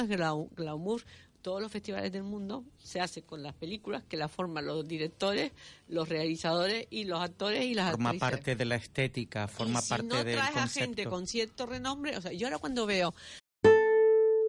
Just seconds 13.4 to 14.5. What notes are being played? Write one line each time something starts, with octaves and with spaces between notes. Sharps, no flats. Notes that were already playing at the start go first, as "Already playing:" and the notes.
A4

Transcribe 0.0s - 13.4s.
es glau- glamour. Todos los festivales del mundo se hace con las películas que las forman los directores, los realizadores y los actores y las Forma actrices. parte de la estética, forma y si parte no del traes a gente con cierto renombre, o sea, yo ahora cuando veo